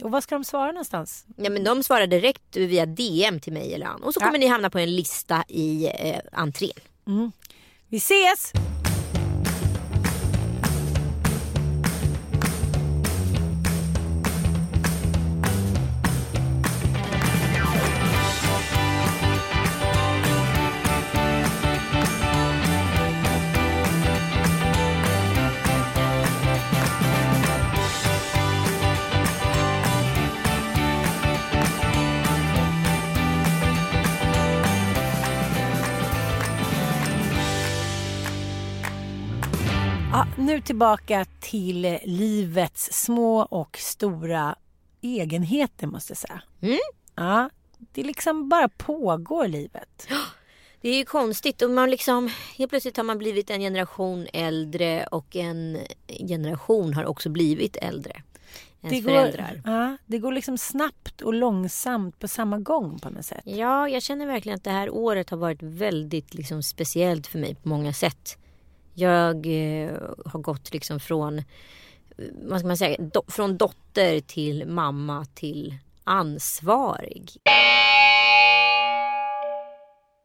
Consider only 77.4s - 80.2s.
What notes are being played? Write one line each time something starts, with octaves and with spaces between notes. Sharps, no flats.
D5 G#5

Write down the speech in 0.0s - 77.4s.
Och vad ska de svara någonstans? Ja, men de svarar direkt via DM till mig eller Ann. Och så kommer ni hamna på en lista i eh, entrén. Vi ses! Ja, nu tillbaka till livets små och stora egenheter måste jag säga. Mm. Ja, det liksom bara pågår livet. Det är ju konstigt. Och man liksom, helt plötsligt har man blivit en generation äldre och en generation har också blivit äldre. Ens Det går, föräldrar. ja, det går liksom snabbt och långsamt på samma gång på något sätt. Ja, jag känner verkligen att det här året har varit väldigt liksom, speciellt för mig på många sätt. Jag eh, har gått liksom från, eh, vad ska man säga, do, från dotter till mamma till ansvarig.